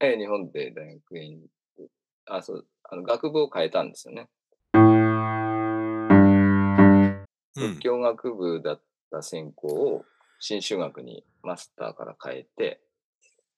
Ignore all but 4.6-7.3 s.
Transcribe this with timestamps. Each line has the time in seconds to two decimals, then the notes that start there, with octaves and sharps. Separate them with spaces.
4.74 A2
6.10 G2
6.78 G2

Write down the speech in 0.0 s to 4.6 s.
えー日本で大学院、あ、そう、あの、学部を変えたんですよね。